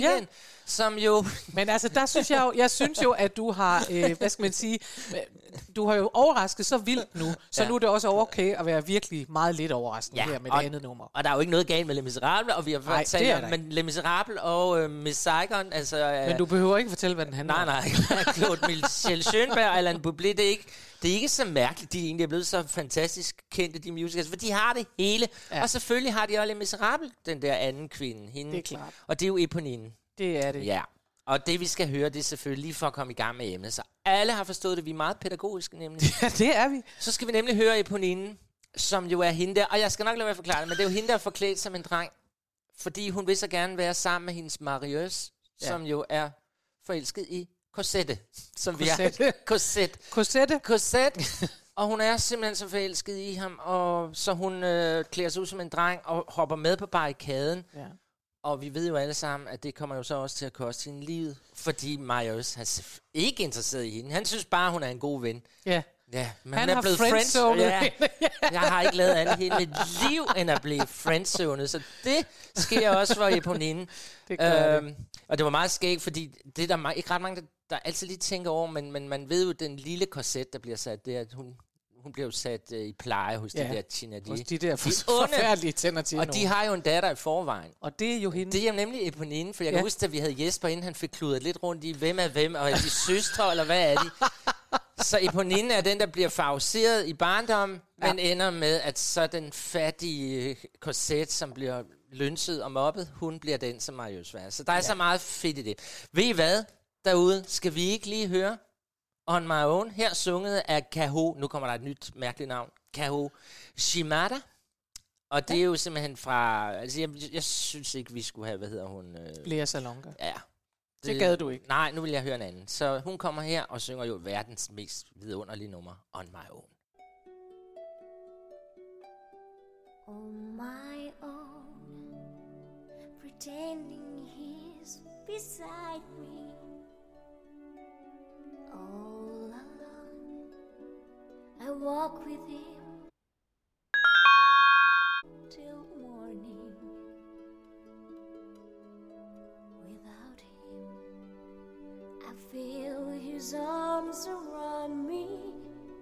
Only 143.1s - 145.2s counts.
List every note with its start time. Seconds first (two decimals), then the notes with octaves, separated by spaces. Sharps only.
143.94 G#6
144.04 F6
144.15 G6
144.25 C#6